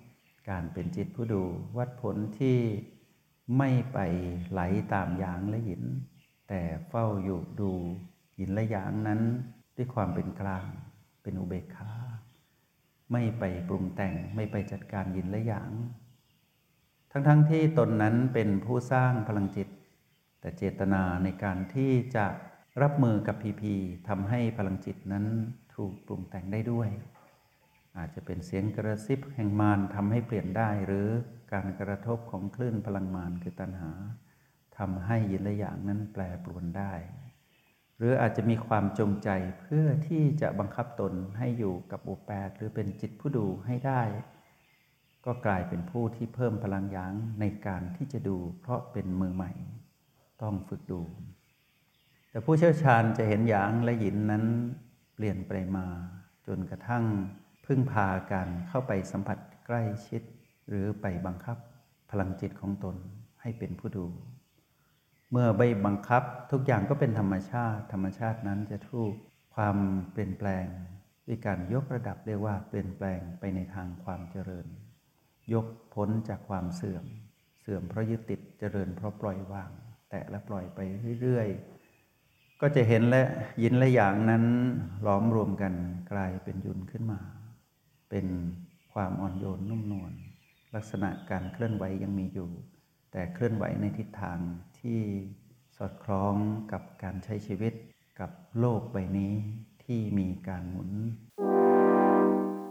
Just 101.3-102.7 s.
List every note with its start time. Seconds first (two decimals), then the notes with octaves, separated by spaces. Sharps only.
101.40 G3 B3 D#4 F4 G4